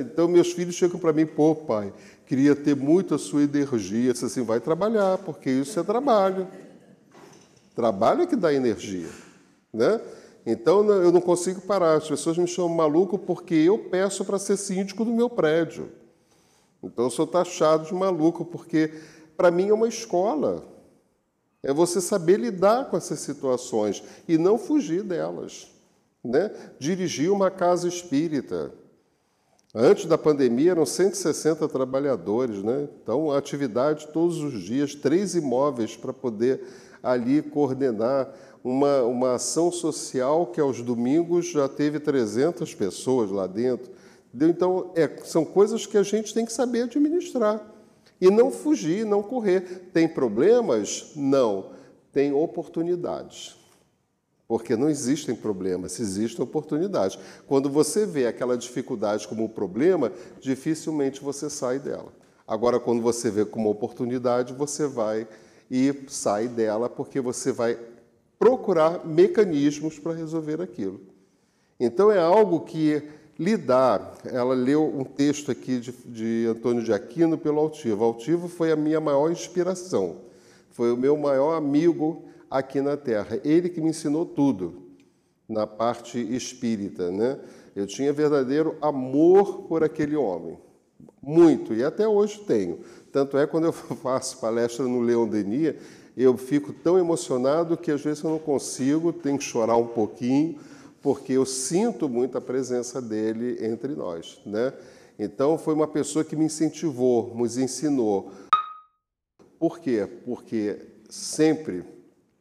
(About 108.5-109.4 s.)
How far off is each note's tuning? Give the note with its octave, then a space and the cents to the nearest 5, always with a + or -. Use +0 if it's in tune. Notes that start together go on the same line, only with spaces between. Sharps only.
D#6 +15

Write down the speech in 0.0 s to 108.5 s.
Então, meus filhos chegam para mim, pô, pai, queria ter muito a sua energia. Disse assim, vai trabalhar, porque isso é trabalho. Trabalho é que dá energia. Né? Então, eu não consigo parar. As pessoas me chamam maluco porque eu peço para ser síndico do meu prédio. Então, eu sou taxado de maluco porque, para mim, é uma escola. É você saber lidar com essas situações e não fugir delas. Né? Dirigir uma casa espírita. Antes da pandemia eram 160 trabalhadores, né? então atividade todos os dias, três imóveis para poder ali coordenar uma, uma ação social que aos domingos já teve 300 pessoas lá dentro. Então, é, são coisas que a gente tem que saber administrar. E não fugir, não correr. Tem problemas? Não. Tem oportunidades. Porque não existem problemas, existem oportunidades. Quando você vê aquela dificuldade como um problema, dificilmente você sai dela. Agora, quando você vê como oportunidade, você vai e sai dela, porque você vai procurar mecanismos para resolver aquilo. Então, é algo que lidar. Ela leu um texto aqui de, de Antônio de Aquino pelo Altivo. Altivo foi a minha maior inspiração, foi o meu maior amigo aqui na Terra. Ele que me ensinou tudo na parte espírita, né? Eu tinha verdadeiro amor por aquele homem, muito, e até hoje tenho. Tanto é quando eu faço palestra no Leon Denis, eu fico tão emocionado que às vezes eu não consigo, tenho que chorar um pouquinho, porque eu sinto muito a presença dele entre nós, né? Então foi uma pessoa que me incentivou, nos ensinou.